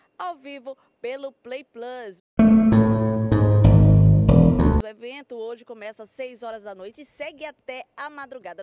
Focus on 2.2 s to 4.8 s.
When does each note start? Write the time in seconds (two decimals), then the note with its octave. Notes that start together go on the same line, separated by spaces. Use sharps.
2.39 A3
2.72 A2
3.32 G#2
3.64 G#1
4.28 E1
4.59 D2